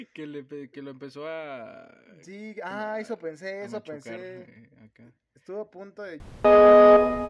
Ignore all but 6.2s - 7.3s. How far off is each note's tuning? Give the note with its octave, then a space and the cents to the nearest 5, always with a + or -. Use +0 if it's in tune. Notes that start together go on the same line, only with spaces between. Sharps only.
B3 +0 G#4 +10 D#5 +0